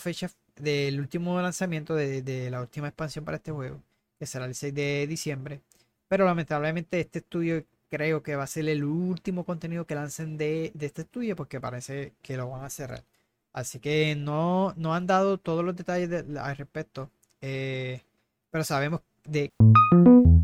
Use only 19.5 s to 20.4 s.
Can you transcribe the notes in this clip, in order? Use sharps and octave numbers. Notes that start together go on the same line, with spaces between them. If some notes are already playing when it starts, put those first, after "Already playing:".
A2
D#6
F3
B3
E2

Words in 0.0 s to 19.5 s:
fecha del último lanzamiento de, la última expansión para este juego, que será el 6 de diciembre. Pero lamentablemente este estudio creo que va a ser el último contenido que lancen de, este estudio porque parece que lo van a cerrar. Así que no, no han dado todos los detalles de- al respecto. eh, pero sabemos de